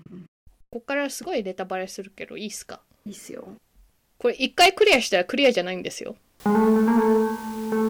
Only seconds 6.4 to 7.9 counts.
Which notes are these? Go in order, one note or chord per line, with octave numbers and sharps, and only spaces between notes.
G#3
A3
A3
A#3
A3
A3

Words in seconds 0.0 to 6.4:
こっからすごいネタバレするけどいいっすか？いいっすよ。これ一回クリアしたらクリアじゃないんですよ。